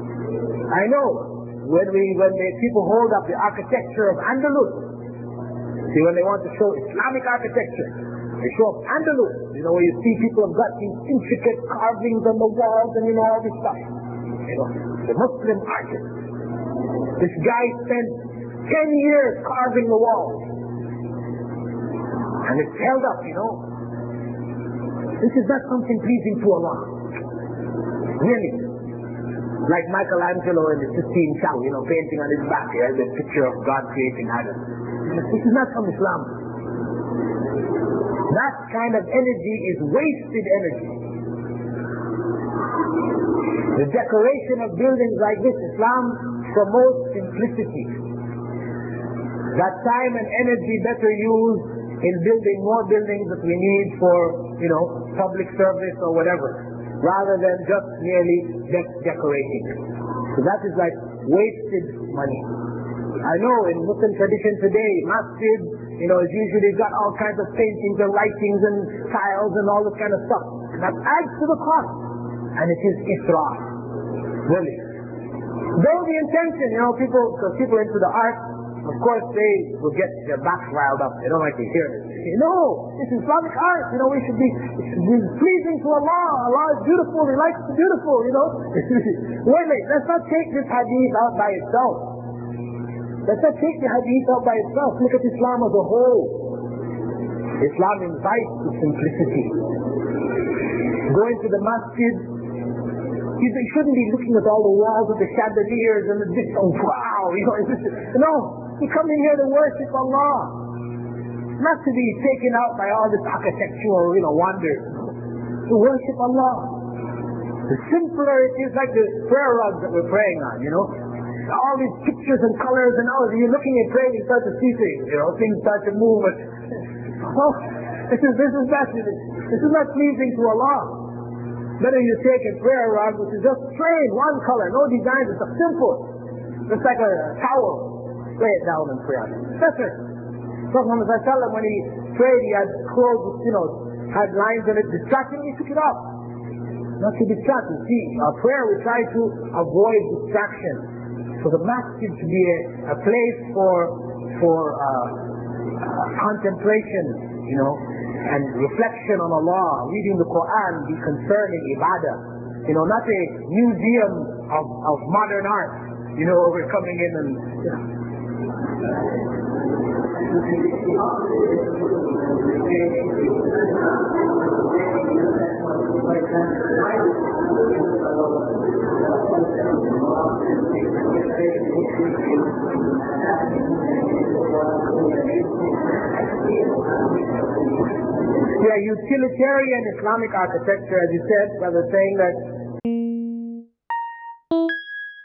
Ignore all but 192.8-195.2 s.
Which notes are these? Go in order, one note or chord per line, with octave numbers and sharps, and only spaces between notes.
A#3
A#5
E4
G#6